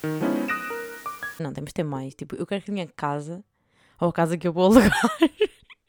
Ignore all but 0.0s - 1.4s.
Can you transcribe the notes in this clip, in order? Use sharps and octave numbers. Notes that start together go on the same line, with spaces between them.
D#3
F3 G#3 B3 C#4 D#4 E4
D#6 F#6 A#6 D7 E7
A#4
D6
G#6